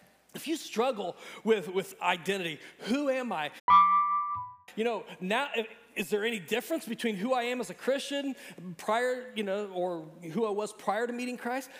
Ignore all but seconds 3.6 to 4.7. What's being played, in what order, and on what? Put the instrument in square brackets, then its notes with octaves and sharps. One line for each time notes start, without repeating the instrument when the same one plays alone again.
[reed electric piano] B5 D6